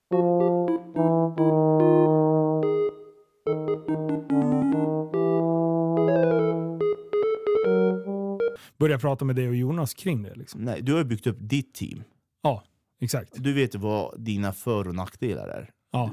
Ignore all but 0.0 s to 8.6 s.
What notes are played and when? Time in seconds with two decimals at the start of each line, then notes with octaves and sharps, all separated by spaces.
0.12 F3 F#4
0.40 G4
0.68 E4
0.96 E3 D#4
1.38 D#3 E4
1.80 F4
2.63 G#4
3.47 D#3 A4
3.68 G#4
3.88 D#3 D#4
4.09 D4
4.30 D3 C#4
4.42 B3
4.52 C4
4.62 C#4
4.72 D#3 D4
5.14 E3 G4
5.97 G#4
6.08 C#5
6.16 C5
6.23 B4
6.31 A#4
6.39 A4
6.81 G#4
7.13 G#4
7.23 A4
7.47 G#4
7.55 A4
7.64 F#3 A#4
8.06 G3
8.40 A#4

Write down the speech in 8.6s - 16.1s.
börjat prata med dig och Jonas kring det. Liksom. Nej, du har byggt upp ditt team. Ja, exakt. Du vet vad dina för och nackdelar är. Ja.